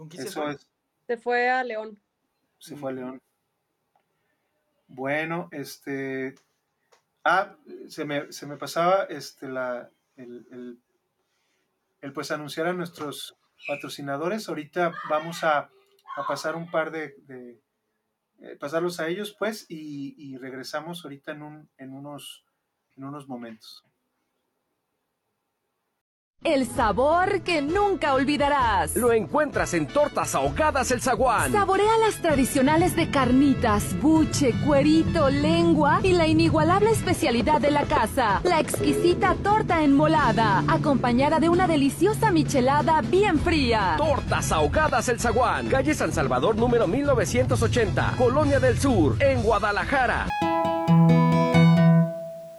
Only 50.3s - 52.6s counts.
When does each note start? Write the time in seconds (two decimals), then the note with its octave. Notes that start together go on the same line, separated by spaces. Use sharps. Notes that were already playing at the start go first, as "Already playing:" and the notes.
Already playing: G#5
50.42 E4
50.65 E4
50.88 E3
51.09 B3
51.32 E4
51.54 E3 F#5
51.77 E3